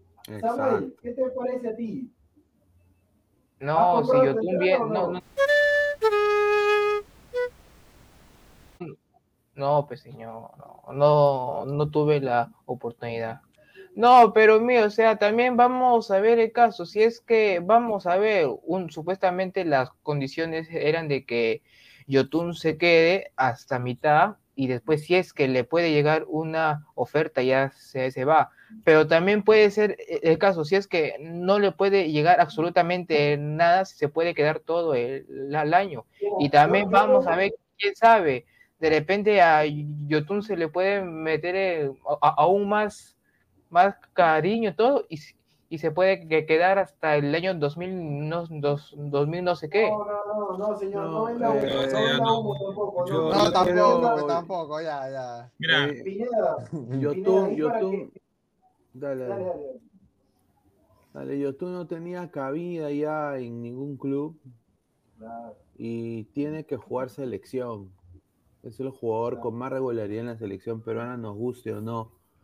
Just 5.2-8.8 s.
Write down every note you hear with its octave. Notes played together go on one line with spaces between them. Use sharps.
C#5
D5
A4
G#4
B4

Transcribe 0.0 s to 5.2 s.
Exacto. Samuel, ¿qué te parece a ti? No, ¿Has si yo o no, no?